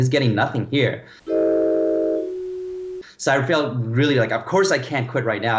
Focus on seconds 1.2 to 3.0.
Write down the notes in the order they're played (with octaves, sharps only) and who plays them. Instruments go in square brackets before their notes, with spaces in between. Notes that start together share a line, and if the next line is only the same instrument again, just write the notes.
[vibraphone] E4 G4 A4 C5 D#5
F#4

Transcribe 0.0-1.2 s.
He's getting nothing here.